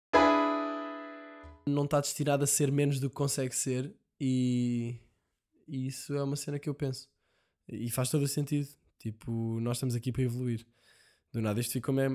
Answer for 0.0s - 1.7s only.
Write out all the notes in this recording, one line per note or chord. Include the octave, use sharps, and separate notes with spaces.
D4 E4 G#4 B4 G#5 B5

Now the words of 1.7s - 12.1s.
não está destinado a ser menos do que consegue ser, e, e isso é uma cena que eu penso. E faz todo o sentido. Tipo, nós estamos aqui para evoluir. Do nada, isto ficou mesmo,